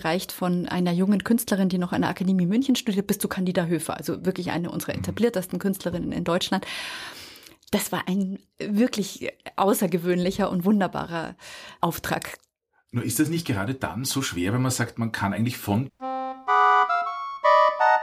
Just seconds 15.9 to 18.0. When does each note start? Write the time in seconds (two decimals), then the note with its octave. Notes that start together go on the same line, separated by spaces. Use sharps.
16.01 C4
16.48 G#4 F#5 B5 D6
16.89 F5 E6
17.06 C#6
17.44 D5 D#5 B5 C#6
17.80 D#5 F#5 A5 A#5